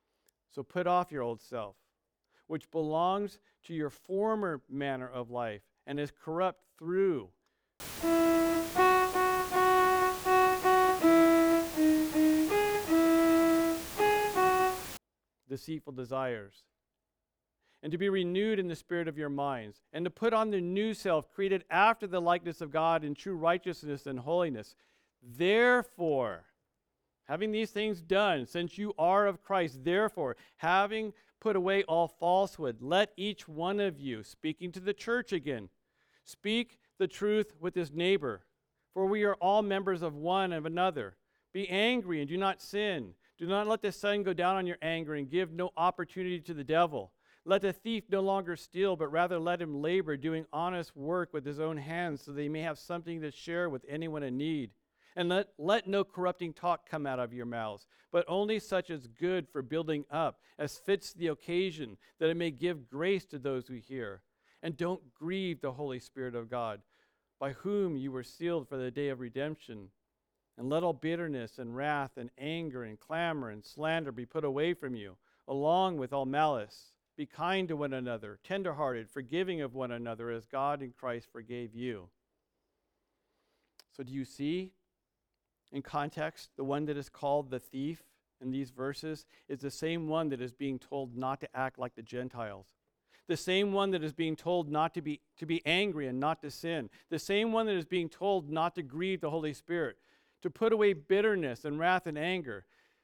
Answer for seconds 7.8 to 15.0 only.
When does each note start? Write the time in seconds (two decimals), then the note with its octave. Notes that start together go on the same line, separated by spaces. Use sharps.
8.02 E4
8.77 F#4
9.14 F#4
9.52 F#4
10.26 F#4
10.63 F#4
11.01 E4
11.75 D#4
12.12 D#4
12.49 G#4
12.87 E4
13.99 G#4
14.36 F#4